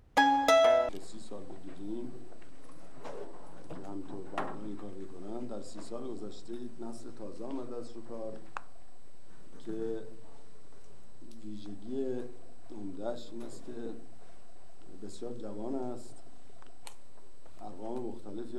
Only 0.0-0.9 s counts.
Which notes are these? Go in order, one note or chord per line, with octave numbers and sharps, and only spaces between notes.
C#4 G#5
E5
B2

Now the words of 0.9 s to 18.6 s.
تا 30 سال بگیریم که همینطور بعدا این کار می‌کنن در سی سال گذشته یک نسل تازه آمده است رو کار که ویژگی عمدهش این است که بسیار جوان است. ارقام مختلفی